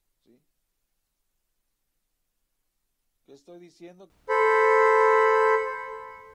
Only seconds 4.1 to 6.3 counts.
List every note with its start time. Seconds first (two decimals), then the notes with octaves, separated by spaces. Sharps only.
4.29 A4 C5 B5